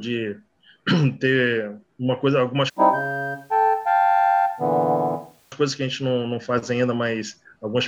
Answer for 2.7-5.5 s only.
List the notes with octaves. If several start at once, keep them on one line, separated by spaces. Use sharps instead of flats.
G3 C4 D#4 E4
C#3 G6
A4 G5 A5
F5 G5 A5
A#2 D3 E3 B3